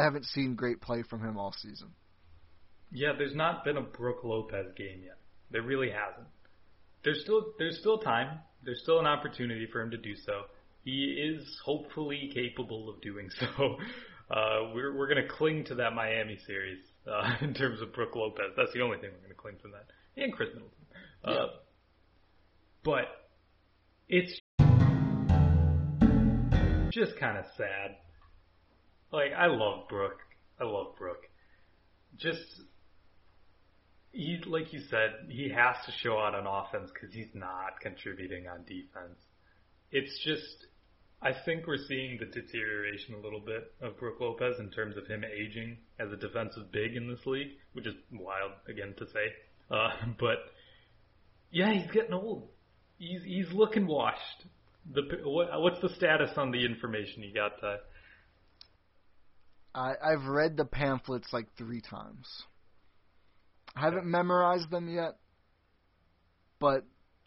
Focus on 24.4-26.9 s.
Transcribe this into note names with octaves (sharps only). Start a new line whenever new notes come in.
G2 B2 D3 F3
C3 D#3 E3 G#3
E2 D3
E1 A3 C#4
F1 D#2 G#2 D#3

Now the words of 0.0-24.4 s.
haven't seen great play from him all season. Yeah, there's not been a Brook Lopez game yet. There really hasn't. There's still there's still time. There's still an opportunity for him to do so. he is hopefully capable of doing so. Uh, we're we're going to cling to that Miami series uh, in terms of Brook Lopez. That's the only thing we're going to cling to that, and Khris Middleton. Uh, Yeah. But it's